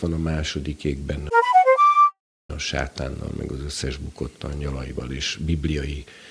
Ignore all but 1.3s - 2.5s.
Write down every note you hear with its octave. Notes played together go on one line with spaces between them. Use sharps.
A#4
B5
F#5
C5
D6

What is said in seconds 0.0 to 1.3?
van a második ég benne